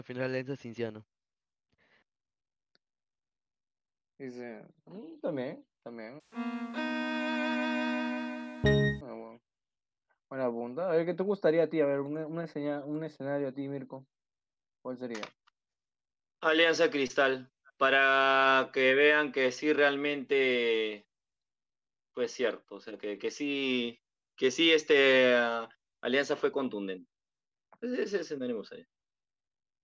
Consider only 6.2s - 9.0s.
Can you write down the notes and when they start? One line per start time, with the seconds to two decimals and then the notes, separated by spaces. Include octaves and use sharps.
6.34 A#3 B3
6.72 B3 D#4
8.64 C#2 G#3 A#6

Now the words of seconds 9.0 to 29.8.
una bu- buena punta. A ver, ¿qué te gustaría a ti? A ver, un, un, escena- un escenario a ti, Mirko. ¿Cuál sería? Alianza Cristal, para que vean que sí realmente fue cierto, o sea, que, que sí, que sí este ah, Alianza fue contundente. Ese ese escenario me gustaría.